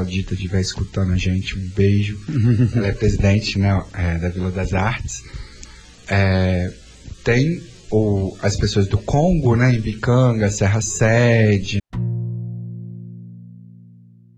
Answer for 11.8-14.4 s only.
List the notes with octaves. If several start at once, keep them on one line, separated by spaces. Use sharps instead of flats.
A#2 F3